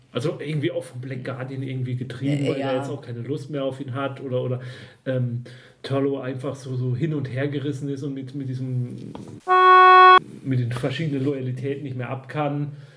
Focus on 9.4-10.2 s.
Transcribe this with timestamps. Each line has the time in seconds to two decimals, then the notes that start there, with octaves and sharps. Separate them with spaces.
9.49 F#4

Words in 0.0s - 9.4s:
Also irgendwie auch vom Black Guardian irgendwie getrieben, weil ja. er jetzt auch keine Lust mehr auf ihn hat oder, oder ähm, Turlo einfach so, so hin und her gerissen ist und mit, mit, diesem,